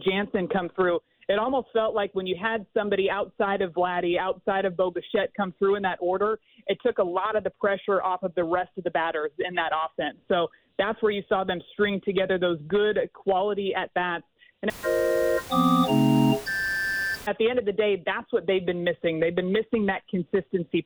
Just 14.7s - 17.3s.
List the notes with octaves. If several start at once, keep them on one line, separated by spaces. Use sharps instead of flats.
F4 A#4 C5 D#5
F3 B3 C4 D6 D#6
C#3 A3 C4 D#4 A#5
G6 A6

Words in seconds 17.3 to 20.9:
at the end of the day, that's what they've been missing. They've been missing that consistency